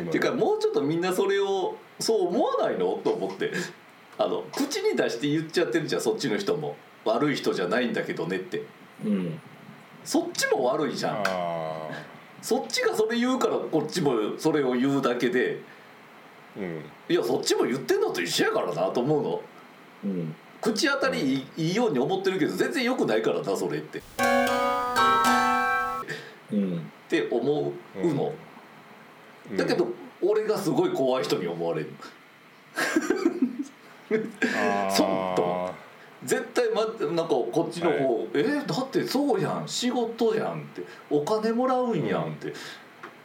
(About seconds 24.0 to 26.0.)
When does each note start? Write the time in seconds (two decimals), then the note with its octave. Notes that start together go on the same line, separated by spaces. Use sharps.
24.19 B3 C#5 F5 G5
24.47 B3 C#4
24.96 G#2 C3 A#4 G5 C#6 E6 G6
25.24 B3 E5 G5 A5